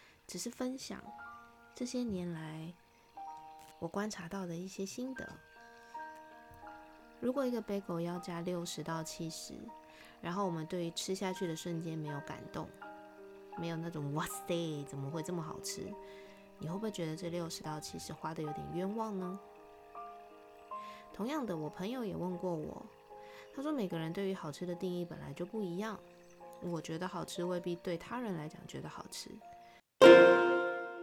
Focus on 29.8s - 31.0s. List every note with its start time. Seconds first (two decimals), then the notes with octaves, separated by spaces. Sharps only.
30.02 F4 A#4 C5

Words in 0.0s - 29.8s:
只是分享这些年来我观察到的一些心得。如果一个 bagel 要加六十到七十，然后我们对于吃下去的瞬间没有感动，没有那种哇塞，怎么会这么好吃？你会不会觉得这六十到七十花的有点冤枉呢？同样的，我朋友也问过我，他说每个人对于好吃的定义本来就不一样，我觉得好吃未必对他人来讲觉得好吃，